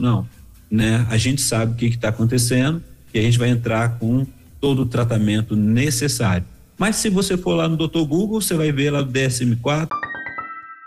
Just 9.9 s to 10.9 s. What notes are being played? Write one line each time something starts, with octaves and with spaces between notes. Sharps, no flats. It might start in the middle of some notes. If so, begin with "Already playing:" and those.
D6
A#6
G6
B6
E6